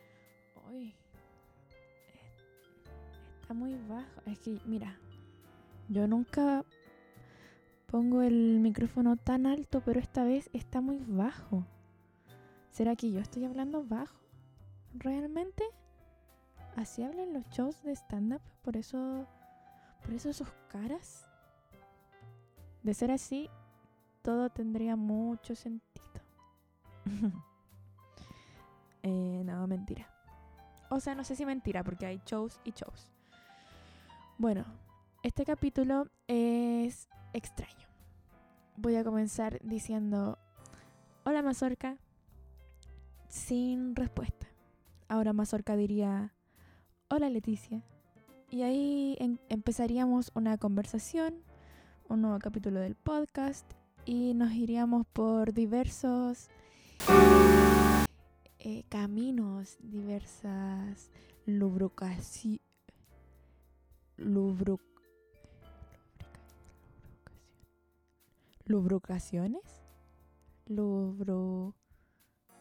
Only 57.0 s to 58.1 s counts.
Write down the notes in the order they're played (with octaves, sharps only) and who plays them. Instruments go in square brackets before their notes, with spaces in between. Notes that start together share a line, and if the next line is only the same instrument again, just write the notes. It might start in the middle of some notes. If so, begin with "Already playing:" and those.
[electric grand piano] D2 G3 F#4 C5 D6